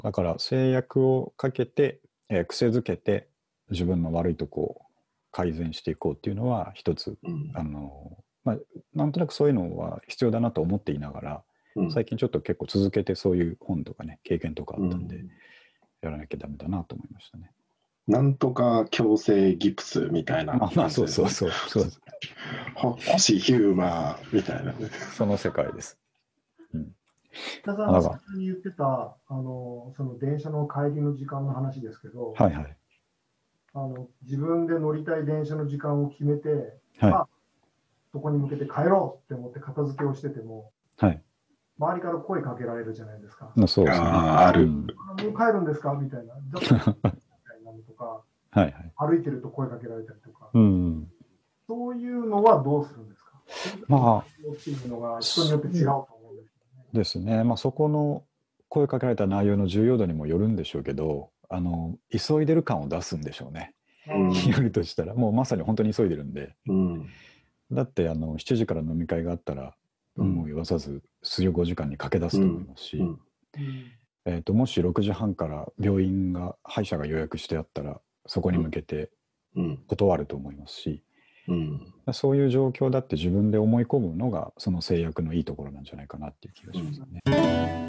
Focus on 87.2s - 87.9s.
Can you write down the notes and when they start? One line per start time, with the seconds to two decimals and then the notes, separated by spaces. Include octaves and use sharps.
87.26 C#3
87.32 D4
87.38 E4
87.43 B3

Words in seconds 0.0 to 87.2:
だから制約をかけて、えー癖づけて、自分の悪いとこを改善していこうっていうのは、一つ、うんあの、まあ、なんとなくそういうのは必要だなと思っていながら、うん最近ちょっと結構続けてそういう本とかね、経験とかあったんで、うんやらなきゃダメだなと思いましたね。なんとか強制ギプスみたいな。まあまあ、そうそうそう、そうです。ほ星ヒューマーみたいなね。その世界です。北澤さんに言ってた、あの、その電車の帰りの時間の話ですけど、はいはい。あの、自分で乗りたい電車の時間を決めて、はそこに向けて帰ろうって思って片付けをしてても、い。はい。周りから声かけられるじゃないですか。まあ、そうですね。あーあるもう帰るんですか？みたいな。みたいなのとか、はいはい。歩いてると声かけられたりとか、うん。そういうのはどうするんですか？まあ、っていうのが人によって違うと思うんですけどね。ですね。まあ、そこの声かけられた内容の重要度にもよるんでしょうけど、あの、急いでる感を出すんでしょうね。うん よるとしたら、もうまさに本当に急いでるんで。うん。だって、あの、7時から飲み会があったら、うんもう言わさず、数5時間に駆け出すと思いますし、うんうん えっと、もし6時半から病院が、歯医者が予約してあったら、そこに向けて うん。断ると思いますし、うん。そういう状況だって自分で思い込むのが、その制約のいいところなんじゃないかなっていう気がしますよね。